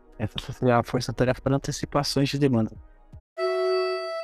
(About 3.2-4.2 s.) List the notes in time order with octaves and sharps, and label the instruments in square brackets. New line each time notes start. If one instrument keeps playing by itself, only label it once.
[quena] F#4 [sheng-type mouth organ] E5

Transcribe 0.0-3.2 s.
Essa seria a força-tarefa para antecipações de demanda.